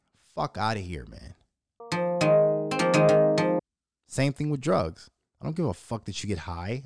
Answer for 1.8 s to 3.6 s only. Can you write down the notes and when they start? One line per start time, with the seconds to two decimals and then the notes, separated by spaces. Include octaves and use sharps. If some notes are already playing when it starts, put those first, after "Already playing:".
Already playing: A#3
1.92 F3
2.21 D#3 G#3
2.71 C4
2.79 F3 A#3
2.94 D#3 G#3
3.09 D#3
3.38 F3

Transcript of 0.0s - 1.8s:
Fuck out of here, man.